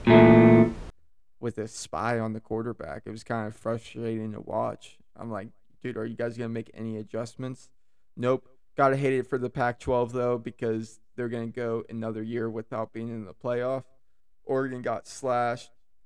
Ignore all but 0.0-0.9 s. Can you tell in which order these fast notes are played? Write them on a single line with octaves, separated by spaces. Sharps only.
A#2 A3 E3